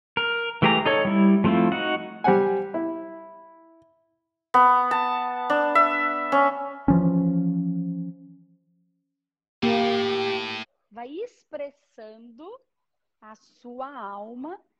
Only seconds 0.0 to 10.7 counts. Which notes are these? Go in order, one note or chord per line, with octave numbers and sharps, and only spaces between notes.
A#4
E3 A3 G4 G#4 A#5
D#4 A4 C#5
G3 E4
F3 A3 C4 E4 F4
D#4 F#4 F#5
G3 G4 C5 F#5 G#5
E4
B3
A5
D4
E5
C#4
E3 F3 C#4
A2 A#3 G4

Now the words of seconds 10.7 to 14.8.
vai expressando a sua alma